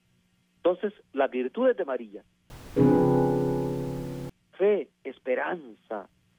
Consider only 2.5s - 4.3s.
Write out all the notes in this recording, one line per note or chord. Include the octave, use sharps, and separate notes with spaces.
C#3 F3 C4 D4 G#4 B4